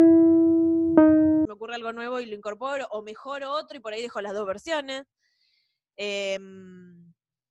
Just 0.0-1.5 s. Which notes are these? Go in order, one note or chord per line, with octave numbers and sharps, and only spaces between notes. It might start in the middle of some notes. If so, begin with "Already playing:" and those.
Already playing: E4
D#4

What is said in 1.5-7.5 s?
me ocurre algo nuevo y lo incorporo, o mejoro otro y por ahí dejo las dos versiones. Em,